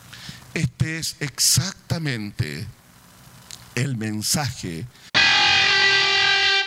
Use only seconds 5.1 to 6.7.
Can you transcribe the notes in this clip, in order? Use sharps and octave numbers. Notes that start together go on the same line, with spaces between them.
G4 G#5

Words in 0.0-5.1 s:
Este es exactamente el mensaje